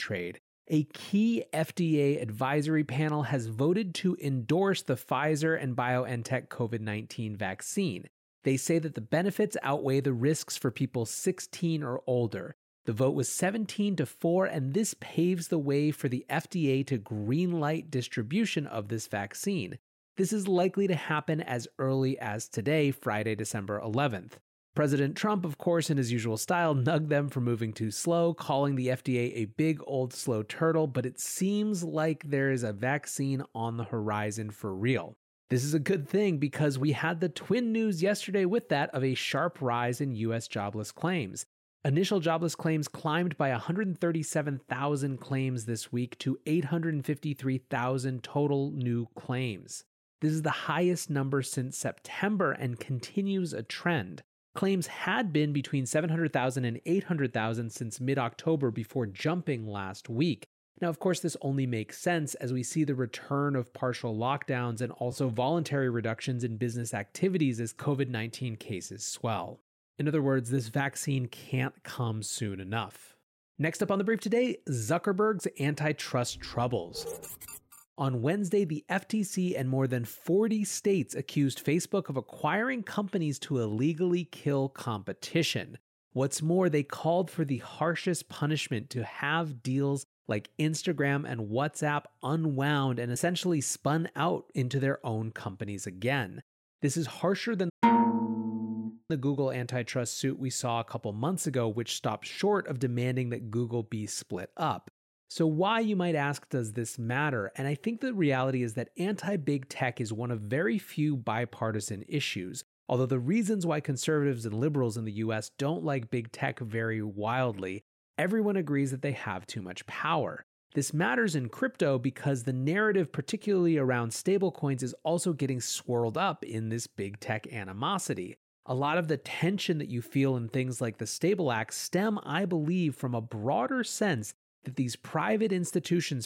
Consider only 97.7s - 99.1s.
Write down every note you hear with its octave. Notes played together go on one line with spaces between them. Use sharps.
A2 A#3 A#5